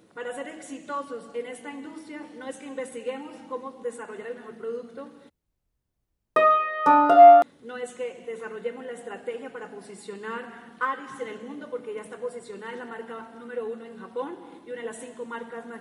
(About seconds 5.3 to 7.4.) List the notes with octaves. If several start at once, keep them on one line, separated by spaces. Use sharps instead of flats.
D#5
D4
F5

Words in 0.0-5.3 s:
para ser exitosos en esta industria no es que investiguemos cómo desarrollar el mejor producto,